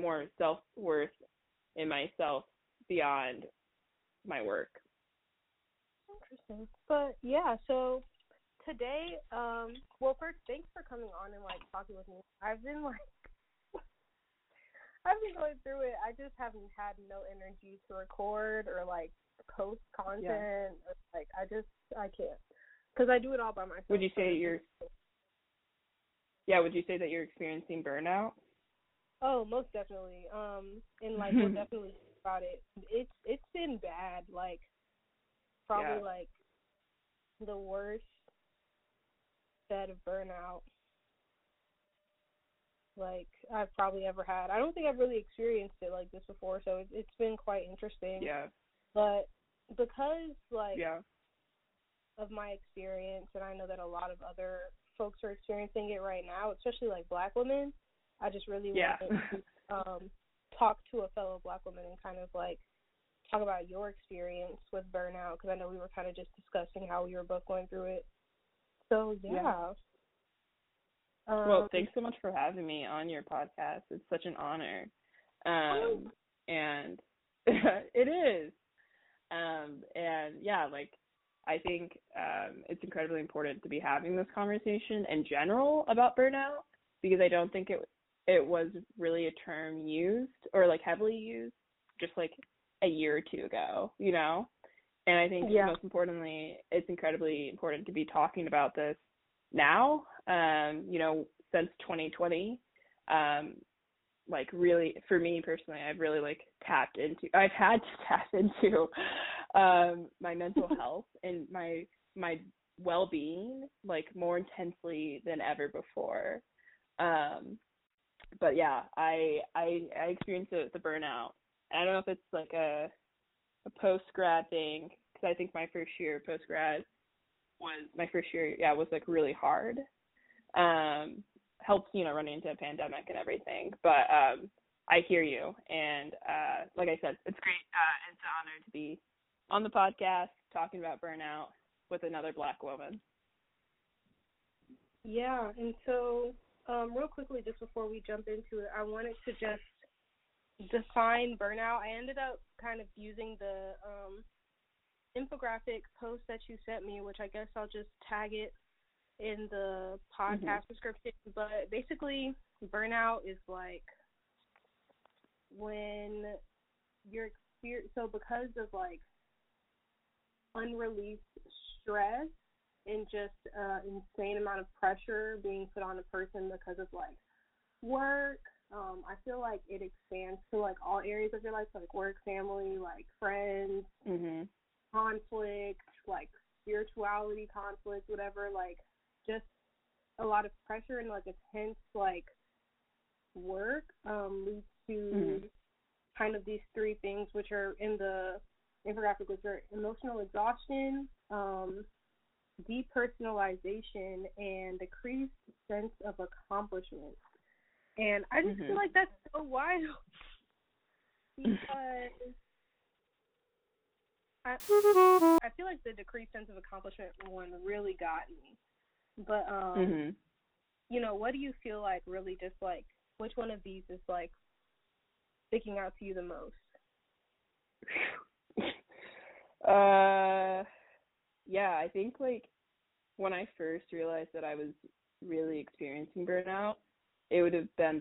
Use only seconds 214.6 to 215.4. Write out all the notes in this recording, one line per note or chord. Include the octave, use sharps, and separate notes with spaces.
G#4
G#4
F#4
E4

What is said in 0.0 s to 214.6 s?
more self worth in myself beyond my work. Interesting, but yeah. So today, um, well, first, thanks for coming on and like talking with me. I've been like. I've been going through it. I just haven't had no energy to record or like post content. Yeah. Like I just I can't because I do it all by myself. Would you say you're? Yeah, would you say that you're experiencing burnout? Oh, most definitely. Um, and like we'll definitely about it. It's it's been bad. Like probably Yeah. like the worst set of burnout like I've probably ever had. I don't think I've really experienced it like this before, so it's it's been quite interesting. Yeah, But because like yeah, of my experience, and I know that a lot of other folks are experiencing it right now, especially like black women. I just really yeah. wanted to um, talk to a fellow black woman and kind of like talk about your experience with burnout because I know we were kind of just discussing how we were both going through it. So yeah. Yeah. Um, well, thanks so much for having me on your podcast. It's such an honor. Um and it is. Um and yeah, like I think um it's incredibly important to be having this conversation in general about burnout because I don't think it it was really a term used or like heavily used just like a year or two ago, you know? And I think Yeah. most importantly, it's incredibly important to be talking about this now, um, you know, since 2020. Um, like really, for me personally, I've really like tapped into, I've had to tap into, um, my mental health and my, my well-being like more intensely than ever before. Um, but yeah, I, I, I experienced the, the burnout. I don't know if it's like a, a post grad thing because I think my first year post grad was my first year yeah was like really hard um helped you know running into a pandemic and everything but um i hear you and uh like i said it's great uh it's an honor to be on the podcast talking about burnout with another black woman Yeah, and so Um, real quickly, just before we jump into it, I wanted to just define burnout. I ended up kind of using the um, infographic post that you sent me, which I guess I'll just tag it in the podcast mm-hmm. description. But basically, burnout is like when you're so because of like unreleased stress and just uh insane amount of pressure being put on a person because of like work um i feel like it expands to like all areas of your life like work family like friends mm-hmm. conflict like spirituality conflict whatever like just a lot of pressure and like intense like work um leads to mm-hmm. kind of these three things which are in the infographic which are emotional exhaustion um depersonalization and decreased sense of accomplishment. And I just mm-hmm. feel like that's so wild because I,